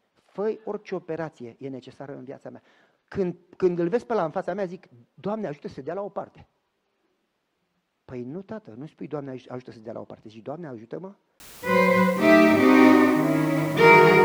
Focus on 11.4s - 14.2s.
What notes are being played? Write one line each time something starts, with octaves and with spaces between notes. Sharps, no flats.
F#3 B4 C5
A3 D#4 G4 E5
C4 D4 D#4 F#4 G4
D#3 C#4 E4
D#3 E3 G3 F#4 G#4 A#4